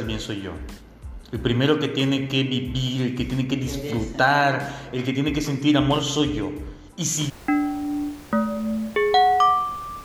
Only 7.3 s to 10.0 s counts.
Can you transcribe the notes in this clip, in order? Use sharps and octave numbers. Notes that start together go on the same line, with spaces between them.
D4
A3
G#4
F#5
D6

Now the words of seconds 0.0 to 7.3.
bien soy yo. El primero que tiene que vivir, el que tiene que disfrutar, el que tiene que sentir amor soy yo. Y si